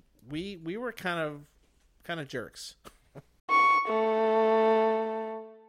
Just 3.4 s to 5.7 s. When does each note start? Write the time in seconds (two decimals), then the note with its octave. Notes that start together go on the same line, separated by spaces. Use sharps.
3.50 C#6
3.88 A3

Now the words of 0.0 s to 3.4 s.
we we were kind of kind of jerks